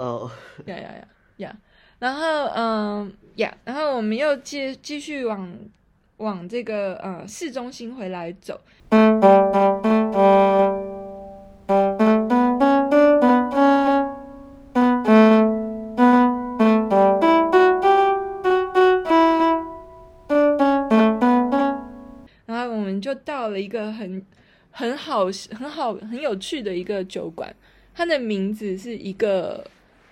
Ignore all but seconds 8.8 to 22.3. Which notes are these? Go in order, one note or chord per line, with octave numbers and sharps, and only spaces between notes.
A3
G3
G3
A3
G3
G3
A3
B3
C#4
D4
B3
C#4
B3
A3
B3
A3
G3
E4
F#4
G4
F#4
F#4
E4
D4
C#4
A3
B3
C#4